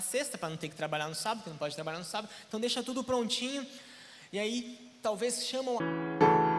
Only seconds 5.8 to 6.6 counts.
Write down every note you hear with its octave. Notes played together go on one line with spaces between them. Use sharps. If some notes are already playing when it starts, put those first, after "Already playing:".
Already playing: D2 C#3 E3 C#4
D2 C#3 E3 A4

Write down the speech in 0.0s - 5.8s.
sexta para não ter que trabalhar no sábado, porque não pode trabalhar no sábado, então deixa tudo prontinho. E aí talvez chamam